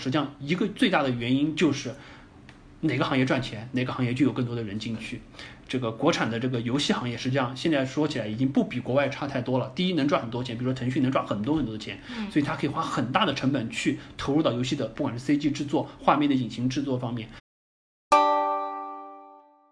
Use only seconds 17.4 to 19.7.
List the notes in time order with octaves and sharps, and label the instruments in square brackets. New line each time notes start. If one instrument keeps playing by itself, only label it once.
[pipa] D4 G4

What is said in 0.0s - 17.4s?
实际上一个最大的原因就是哪个行业赚钱，哪个行业就有更多的人进去。这个国产的这个游戏行业实际上现在说起来已经不比国外差太多了。第一，能赚很多钱，比如说腾讯能赚很多很多的钱，所以它可以花很大的成本去投入到游戏的，不管是 CG 制作、画面的隐形制作方面。